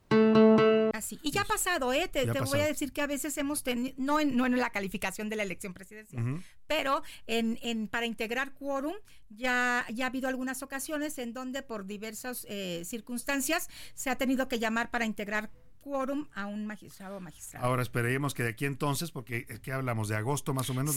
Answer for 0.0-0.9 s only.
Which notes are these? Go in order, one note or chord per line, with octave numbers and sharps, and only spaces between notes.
A3
A3
A3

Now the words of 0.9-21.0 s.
Así. Y ya ha pasado, ¿eh? Te, voy a decir que a veces hemos tenido, no en, no en la calificación de la elección presidencial, pero en, en, para integrar quórum ya, ya ha habido algunas ocasiones en donde por diversas eh, circunstancias se ha tenido que llamar para integrar quórum a un magistrado o magistrada. Ahora esperemos que de aquí entonces, porque es que hablamos de agosto más o menos